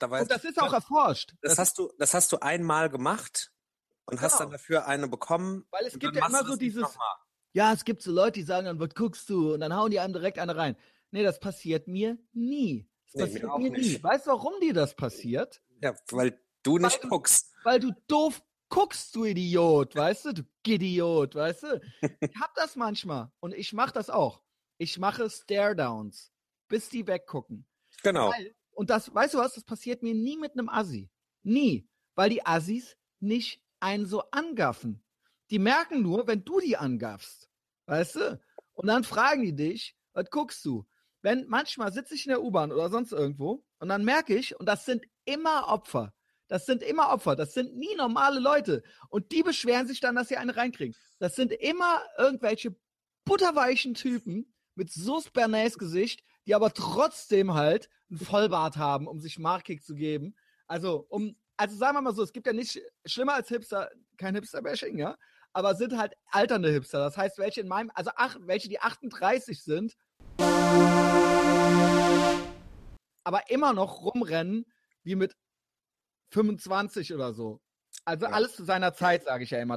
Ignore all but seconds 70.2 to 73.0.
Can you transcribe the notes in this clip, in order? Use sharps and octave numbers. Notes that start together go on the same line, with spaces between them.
F3 D4 F4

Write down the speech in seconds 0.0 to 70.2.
Da weiß und das ist auch erforscht. Das, das hast du, das hast du einmal gemacht und genau. hast dann dafür eine bekommen. Weil es gibt ja immer so dieses, ja, es gibt so Leute, die sagen dann, was guckst du? Und dann hauen die einem direkt eine rein. Nee, das passiert mir nie. Das nee, passiert mir, mir nie. Weißt du, warum dir das passiert? Ja, weil du nicht weil, guckst. Weil du doof guckst, du Idiot, weißt du? Du Idiot, weißt du? ich hab das manchmal und ich mach das auch. Ich mache Stare-Downs, bis die weggucken. Genau. Weil, und das, weißt du was, das passiert mir nie mit einem Assi. Nie. Weil die Assis nicht einen so angaffen. Die merken nur, wenn du die angaffst. Weißt du? Und dann fragen die dich, was guckst du? Wenn manchmal sitze ich in der U-Bahn oder sonst irgendwo und dann merke ich, und das sind immer Opfer. Das sind immer Opfer. Das sind nie normale Leute. Und die beschweren sich dann, dass sie eine reinkriegen. Das sind immer irgendwelche butterweichen Typen mit Sus Bernays Gesicht, die aber trotzdem halt einen Vollbart haben, um sich Markig zu geben. Also, um, also sagen wir mal so, es gibt ja nicht schlimmer als Hipster, kein Hipster-Bashing, ja, aber sind halt alternde Hipster. Das heißt, welche in meinem, also ach, welche die 38 sind,